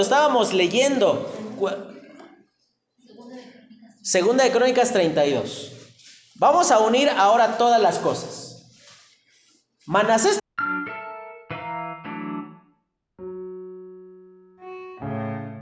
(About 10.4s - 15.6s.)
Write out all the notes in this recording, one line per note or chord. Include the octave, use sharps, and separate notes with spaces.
F#3 D4 F6
A4 A#4 E5 A5
E3 B4 E5 F5 A#5
E3 F#3 A3 D4
F#3
F#4
A2 C#3